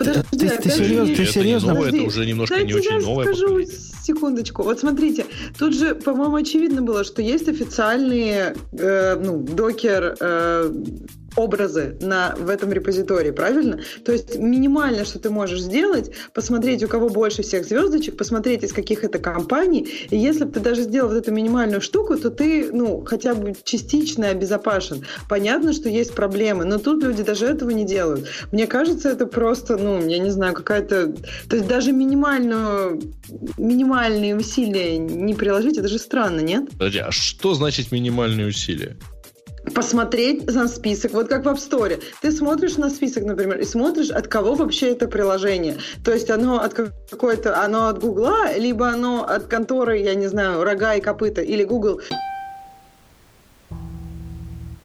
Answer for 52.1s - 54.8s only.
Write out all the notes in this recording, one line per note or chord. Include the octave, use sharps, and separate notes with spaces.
G5
D#1 A#1 E3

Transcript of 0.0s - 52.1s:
ты, подожди, ты- ты опять же, серьезно, ты это не серьезно новое, это Подожди, уже немножко Дайте не очень я новое скажу поколение. секундочку. Вот смотрите, тут же, по-моему, очевидно было, что есть официальные э, ну, докер э, образы на, в этом репозитории, правильно? То есть минимально, что ты можешь сделать, посмотреть, у кого больше всех звездочек, посмотреть, из каких это компаний, и если бы ты даже сделал вот эту минимальную штуку, то ты, ну, хотя бы частично обезопасен. Понятно, что есть проблемы, но тут люди даже этого не делают. Мне кажется, это просто, ну, я не знаю, какая-то... То есть даже минимальную, минимальные усилия не приложить, это же странно, нет? Подожди, а что значит минимальные усилия? Посмотреть на список, вот как в App Store. Ты смотришь на список, например, и смотришь, от кого вообще это приложение. То есть оно от какой-то, оно от Гугла, либо оно от конторы, я не знаю, рога и копыта, или Google